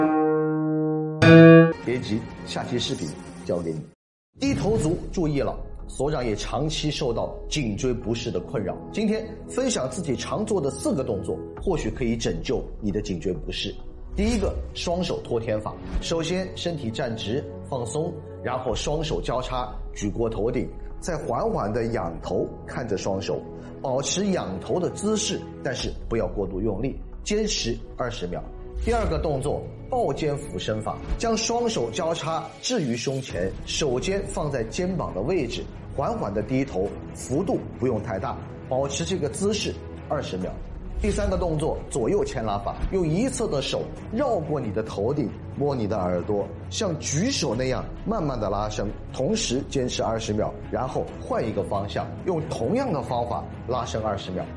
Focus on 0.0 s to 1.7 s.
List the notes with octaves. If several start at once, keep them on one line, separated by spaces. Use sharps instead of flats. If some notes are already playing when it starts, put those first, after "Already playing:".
Already playing: D#3
E3